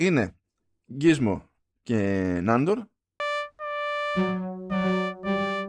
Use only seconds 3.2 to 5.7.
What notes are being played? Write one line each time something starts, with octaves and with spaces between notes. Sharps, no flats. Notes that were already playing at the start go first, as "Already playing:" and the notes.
Already playing: D5
D5
F#3
F#3 D5
G3 D5